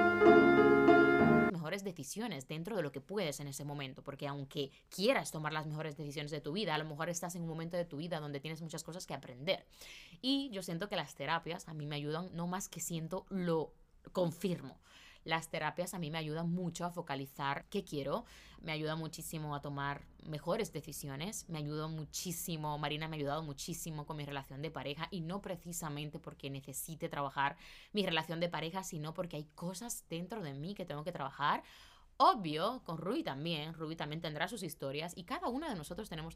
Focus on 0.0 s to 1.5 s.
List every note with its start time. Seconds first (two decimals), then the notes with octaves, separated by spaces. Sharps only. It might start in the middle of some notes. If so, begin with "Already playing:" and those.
Already playing: G#2 G#3 F4
0.21 G#4
0.25 D#2 C#3 G#3 F4
0.57 G#4
0.88 F4
1.19 D#2 D#3 G#3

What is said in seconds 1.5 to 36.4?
mejores decisiones dentro de lo que puedes en ese momento, porque aunque quieras tomar las mejores decisiones de tu vida, a lo mejor estás en un momento de tu vida donde tienes muchas cosas que aprender. Y yo siento que las terapias a mí me ayudan, no más que siento, lo confirmo. Las terapias a mí me ayudan mucho a focalizar qué quiero, me ayuda muchísimo a tomar mejores decisiones, me ayudó muchísimo, Marina me ha ayudado muchísimo con mi relación de pareja y no precisamente porque necesite trabajar mi relación de pareja, sino porque hay cosas dentro de mí que tengo que trabajar Obvio, con Ruby también, Ruby también tendrá sus historias y cada uno de nosotros tenemos